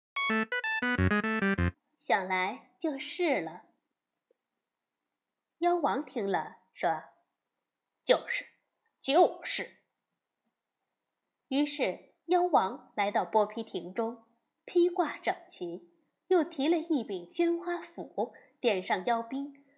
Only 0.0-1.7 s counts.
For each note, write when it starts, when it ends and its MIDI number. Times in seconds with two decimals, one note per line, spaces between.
0.16 0.30 85
0.30 0.43 57
0.52 0.59 71
0.64 0.79 81
0.82 0.95 59
0.98 1.08 42
1.11 1.20 56
1.24 1.39 57
1.42 1.54 55
1.58 1.68 41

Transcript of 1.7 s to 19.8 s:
想来就是了。”妖王听了说：“就是。”就是。于是妖王来到剥皮亭中，披挂整齐，又提了一柄宣花斧，点上妖兵，